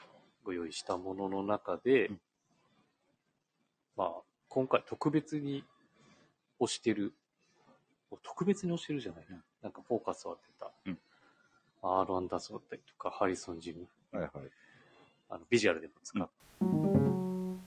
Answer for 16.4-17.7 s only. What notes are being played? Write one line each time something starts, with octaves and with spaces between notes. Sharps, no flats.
F#3
D#3
G3
C#3
F#3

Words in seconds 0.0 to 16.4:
ご用意したものの中で、うんまあ、今回特別に推してる特別に教えるじゃないな。なんかフォーカスを当てた。うんアーロ・アンダーソンだったりとか、ハリソン・ジム、はいはい。あの、ビジュアルでも使う。